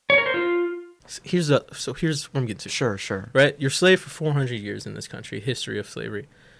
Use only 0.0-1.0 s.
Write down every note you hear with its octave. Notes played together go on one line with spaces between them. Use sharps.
C#5
A#4
C5
F4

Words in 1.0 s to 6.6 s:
here's a so here's where i'm getting to. Sure, sure. right? You're slave for 400 years in this country history of slavery.